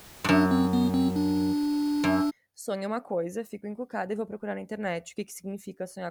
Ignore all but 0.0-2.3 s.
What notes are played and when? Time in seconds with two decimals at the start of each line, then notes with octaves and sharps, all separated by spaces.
0.24 G2
0.29 F#2 D4
0.51 C4
0.73 B3
0.94 C4
1.16 D4
2.04 F#2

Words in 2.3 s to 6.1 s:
sonho uma coisa, fico encucada e vou procurar na internet o que, que significa sonhar